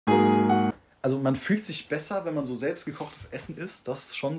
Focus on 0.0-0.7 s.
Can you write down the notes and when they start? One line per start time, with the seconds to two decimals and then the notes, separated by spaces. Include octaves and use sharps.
0.07 G#2 F#3 A#3 G#4 G#5
0.49 F#4 F#5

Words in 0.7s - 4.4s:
Also man fühlt sich besser, wenn man so selbst gekochtes Essen isst, das ist schon